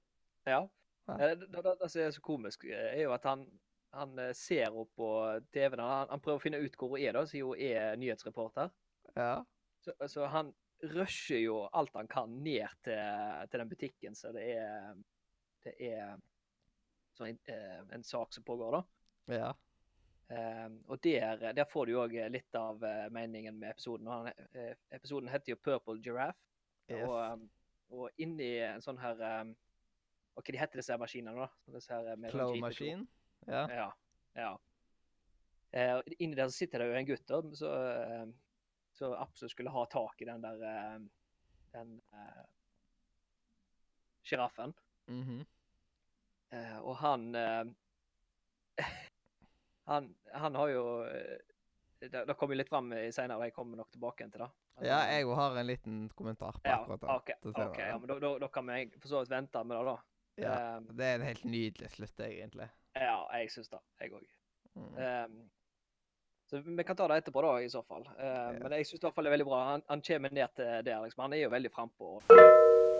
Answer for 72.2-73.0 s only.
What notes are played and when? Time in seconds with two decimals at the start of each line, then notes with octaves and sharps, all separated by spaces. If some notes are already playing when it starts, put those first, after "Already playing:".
72.30 A#4
72.33 B4
72.35 F#4
72.38 D#5